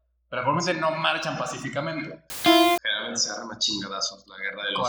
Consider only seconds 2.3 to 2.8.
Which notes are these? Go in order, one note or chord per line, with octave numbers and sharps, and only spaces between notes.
E4 F4